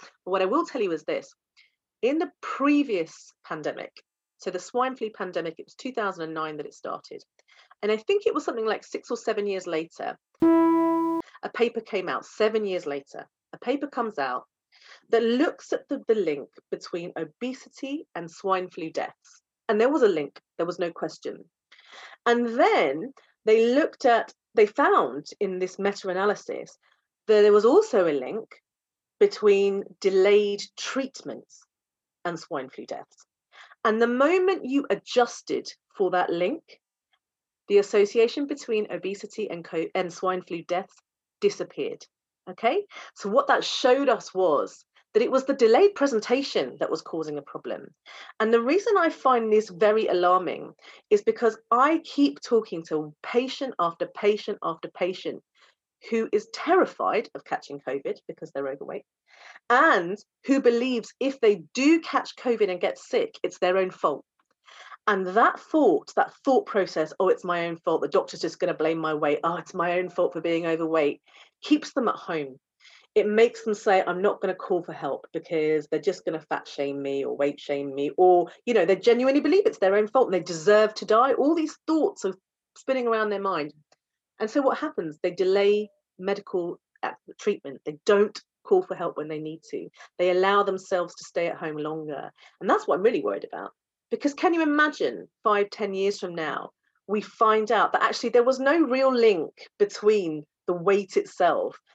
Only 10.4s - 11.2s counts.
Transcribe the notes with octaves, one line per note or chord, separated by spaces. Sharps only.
E4